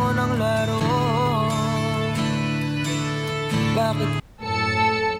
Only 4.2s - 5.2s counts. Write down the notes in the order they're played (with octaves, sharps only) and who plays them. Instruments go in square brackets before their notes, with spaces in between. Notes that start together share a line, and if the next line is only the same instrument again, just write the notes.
[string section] F#2 A2 A4 A5 E6 C#7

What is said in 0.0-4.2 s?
ng laro Bakit